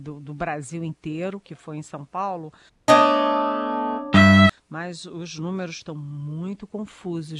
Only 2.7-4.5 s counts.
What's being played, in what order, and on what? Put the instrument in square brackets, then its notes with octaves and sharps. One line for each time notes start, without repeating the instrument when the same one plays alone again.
[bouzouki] A3 B3 D#5 [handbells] D4 C#5 D6
[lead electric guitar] G2 [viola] E5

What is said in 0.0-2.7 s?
do, do, Brasil inteiro, que foi em São Paulo,